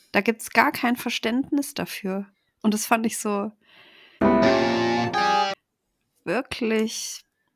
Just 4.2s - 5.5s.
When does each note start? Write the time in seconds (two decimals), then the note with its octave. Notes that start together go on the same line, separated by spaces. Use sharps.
4.21 C#2 G3 B3 E4
4.43 A#2 C#4 G4 A5
4.62 F2
5.14 G#4 D5 G5 G#5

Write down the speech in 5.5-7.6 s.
wirklich